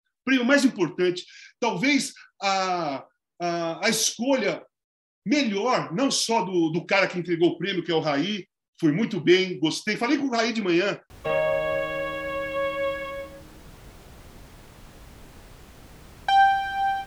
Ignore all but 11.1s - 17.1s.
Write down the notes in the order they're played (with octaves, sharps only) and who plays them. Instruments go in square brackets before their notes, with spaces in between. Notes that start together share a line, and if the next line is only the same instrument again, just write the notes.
[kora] D#3 D#4 [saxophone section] C#5
[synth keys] G5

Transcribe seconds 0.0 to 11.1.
prêmio mais importante, talvez a, a, a escolha melhor, não só do, do cara que entregou o prêmio, que é o Raí, foi muito bem, gostei. Falei com o Raí de manhã.